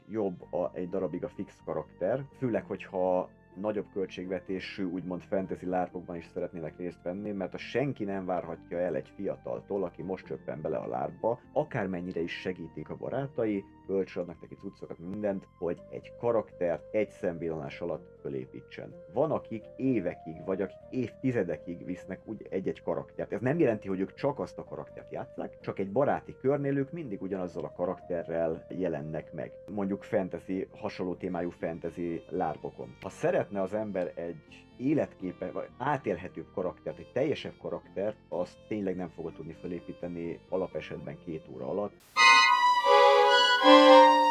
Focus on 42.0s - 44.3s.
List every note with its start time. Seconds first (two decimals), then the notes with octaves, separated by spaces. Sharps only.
42.18 A#5 C6 D#6 F#6 B6 C7
42.48 B5
42.83 G#4 B4 C#5 B5 D6
43.25 B5 F#6 G#6
43.61 D4 C5 G5 B5 C6 G#6
43.92 A#5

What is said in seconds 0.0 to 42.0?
jobb a, egy darabig a fix karakter, főleg, hogyha nagyobb költségvetésű, úgymond fantasy lárpokban is szeretnének részt venni, mert a senki nem várhatja el egy fiataltól, aki most csöppen bele a lárba, akármennyire is segítik a barátai, kölcsönadnak neki cuccokat, mindent, hogy egy karaktert egy szemvillanás alatt fölépítsen. Van, akik évekig, vagy akik évtizedekig visznek úgy egy-egy karaktert. Ez nem jelenti, hogy ők csak azt a karaktert játszák, csak egy baráti körnél ők mindig ugyanazzal a karakterrel jelennek meg. Mondjuk fantasy, hasonló témájú fantasy lárpokon. Ha szeretne az ember egy életképe, vagy átélhetőbb karaktert, egy teljesebb karaktert, azt tényleg nem fogod tudni felépíteni alapesetben két óra alatt.